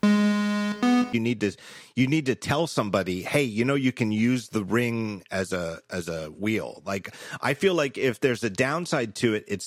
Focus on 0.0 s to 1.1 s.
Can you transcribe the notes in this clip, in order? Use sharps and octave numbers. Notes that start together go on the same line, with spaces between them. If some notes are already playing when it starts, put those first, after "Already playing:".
G#3
B3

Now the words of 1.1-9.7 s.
you need to you need to tell somebody, hey, you know, you can use the ring as a as a wheel. Like, I feel like if there's a downside to it, it's